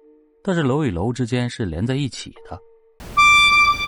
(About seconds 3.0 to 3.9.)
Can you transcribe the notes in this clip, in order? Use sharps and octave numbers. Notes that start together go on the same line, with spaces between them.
D6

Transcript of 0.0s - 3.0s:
但是楼与楼之间是连在一起的。